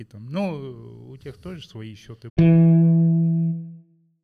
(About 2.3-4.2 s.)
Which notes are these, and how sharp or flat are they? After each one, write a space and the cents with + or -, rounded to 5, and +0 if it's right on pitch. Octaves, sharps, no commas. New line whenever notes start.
E3 +5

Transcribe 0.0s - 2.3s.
Там. Но у тех тоже свои счеты